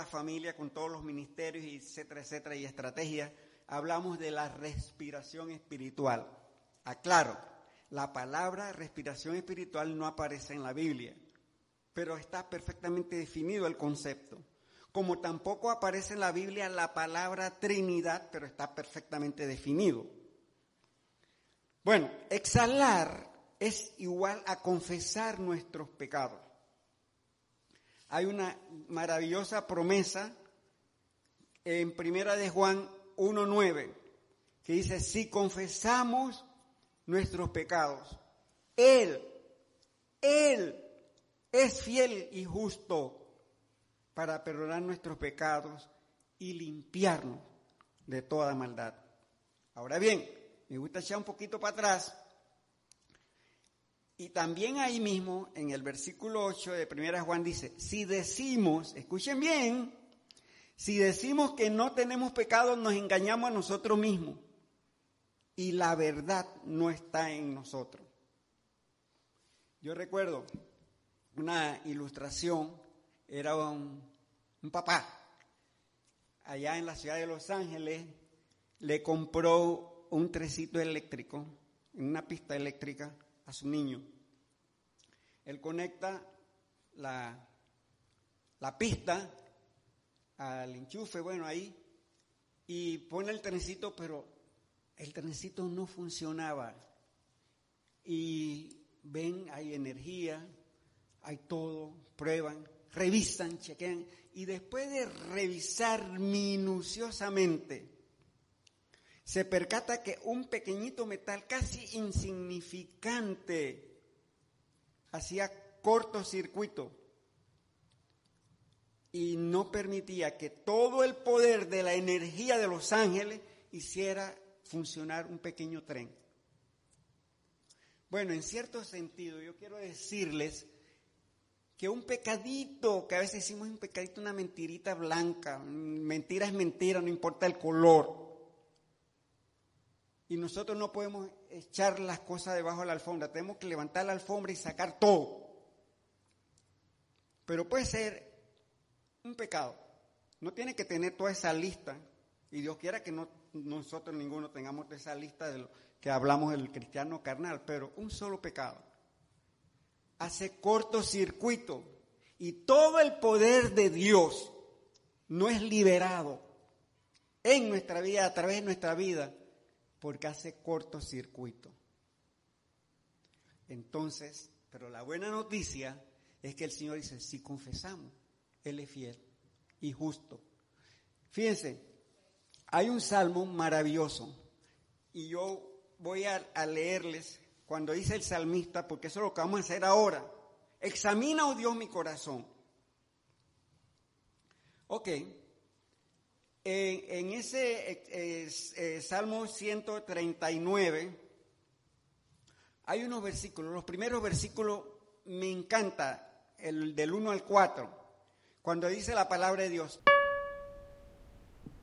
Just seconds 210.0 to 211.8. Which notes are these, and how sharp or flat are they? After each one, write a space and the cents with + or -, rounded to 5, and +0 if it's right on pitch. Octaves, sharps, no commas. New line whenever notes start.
C#5 +40